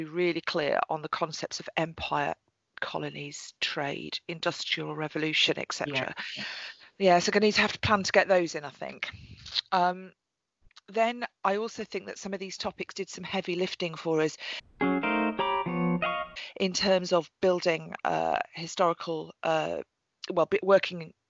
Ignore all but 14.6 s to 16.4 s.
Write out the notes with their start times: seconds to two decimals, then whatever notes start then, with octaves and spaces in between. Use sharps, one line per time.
14.81 F#3 C#4 G#4
15.03 A3 D#4 A#4 C5 F5
15.39 G4 C#5 A#5 B5 D6
15.66 F3 B3 C#5
16.02 D#5 F5 F#5 C#6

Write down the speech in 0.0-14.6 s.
be really clear on the concepts of empire, colonies, trade, industrial revolution, etc. Yeah yeah, so going to need to have to plan to get those in, I think. Um, then I also think that some of these topics did some heavy lifting for us